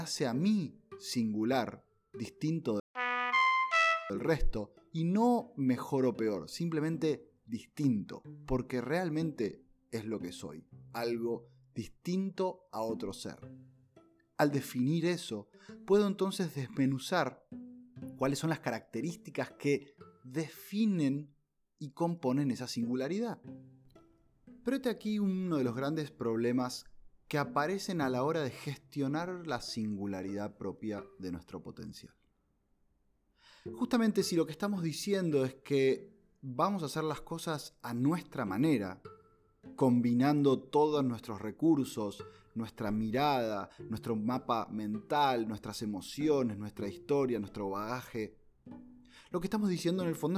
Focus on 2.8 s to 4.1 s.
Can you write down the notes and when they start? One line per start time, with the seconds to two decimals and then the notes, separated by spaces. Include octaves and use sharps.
2.97 B3
3.33 C6
3.72 E5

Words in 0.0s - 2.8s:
hace a mí singular, distinto